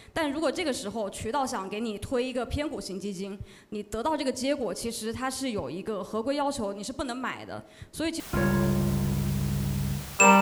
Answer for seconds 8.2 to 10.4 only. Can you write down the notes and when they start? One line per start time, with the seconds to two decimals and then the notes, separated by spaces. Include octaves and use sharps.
8.33 G1 C#2 G3 F4 C#5
10.20 G3 A#4 C5 A#5 E7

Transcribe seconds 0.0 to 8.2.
但如果这个时候渠道想给你推一个偏股型基金，你得到这个结果，其实它是有一个合规要求，你是不能买的。所以。